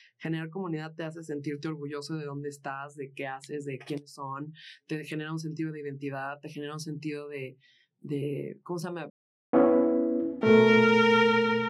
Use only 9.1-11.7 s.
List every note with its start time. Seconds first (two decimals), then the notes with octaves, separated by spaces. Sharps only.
9.53 B3 C#4 E4
10.43 B2 A3 A#4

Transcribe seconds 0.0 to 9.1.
generar comunidad te hace sentirte orgulloso de dónde estás, de qué haces, de quiénes son, te genera un sentido de identidad, te genera un sentido de, de ¿cómo se llama?